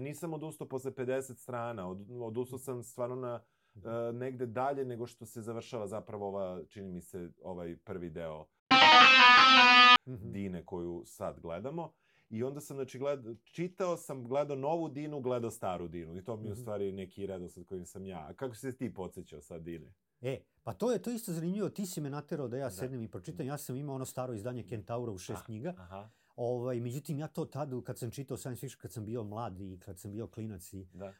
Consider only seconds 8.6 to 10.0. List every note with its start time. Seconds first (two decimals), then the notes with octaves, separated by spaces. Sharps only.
8.71 C4
8.81 D#4
8.92 B3
9.01 C4
9.19 B3
9.37 C4
9.57 B3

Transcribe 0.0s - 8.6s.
Nisam odustao posle 50 strana, od, odustao sam stvarno na e, negde dalje nego što se završava zapravo ova, čini mi se, ovaj prvi deo